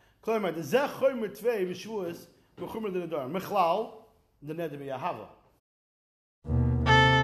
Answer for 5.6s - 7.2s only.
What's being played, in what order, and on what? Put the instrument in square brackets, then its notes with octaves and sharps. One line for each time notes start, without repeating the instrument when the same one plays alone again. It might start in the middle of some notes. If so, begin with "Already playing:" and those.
[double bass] D#2 B2
[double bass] C3 [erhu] A4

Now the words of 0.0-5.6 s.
Kaloimar, the zeh chaymer tvei b'shuas v'chumr v'nedarim. Mechlal, the neder b'yahava.